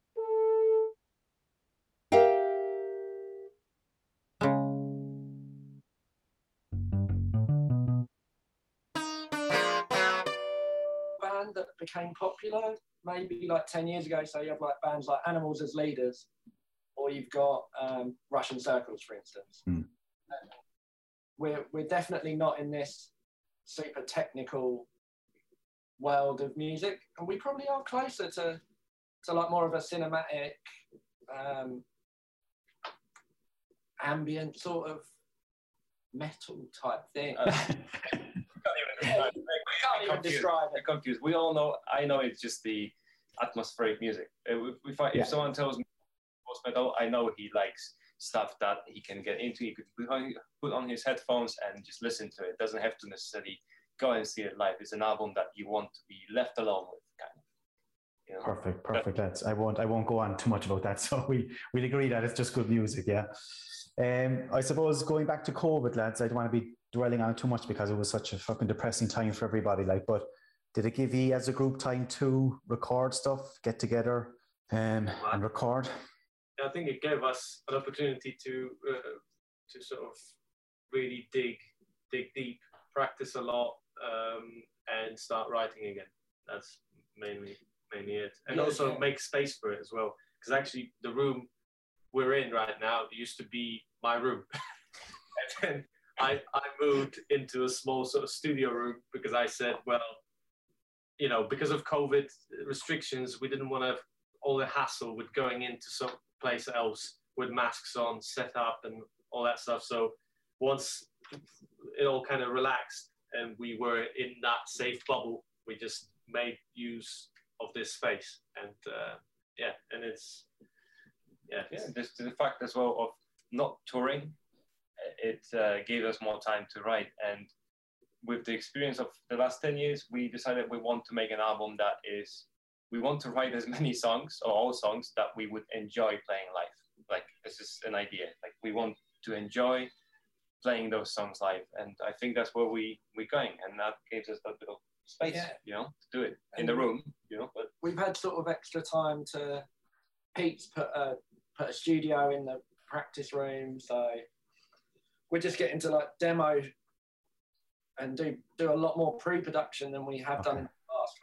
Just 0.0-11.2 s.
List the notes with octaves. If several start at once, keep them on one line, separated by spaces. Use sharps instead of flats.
A4
G4 A#4 E5 F5 G5
C#3 G#3
F#1
G2
F#1
A2
D3
B2
B2
D#4
D4
F3 G#3 A#3
F#3 A3 B3
D5